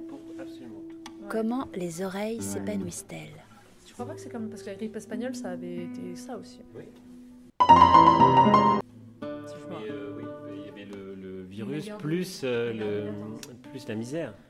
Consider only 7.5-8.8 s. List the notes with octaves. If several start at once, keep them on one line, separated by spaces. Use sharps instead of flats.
B5
F2 A#5
C6
B5
E3 C6
B5
C3 A#5
A#5
G#3
C6